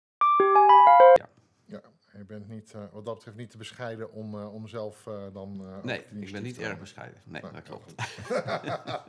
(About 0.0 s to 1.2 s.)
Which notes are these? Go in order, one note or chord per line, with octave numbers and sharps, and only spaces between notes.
D6
G4
G#5
B5
F5
C5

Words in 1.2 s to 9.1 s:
Ja. Ja, je bent niet, wat dat betreft niet te bescheiden om, om zelf dan. nee, ik ben niet erg bescheiden. Nee, nou, dat klopt.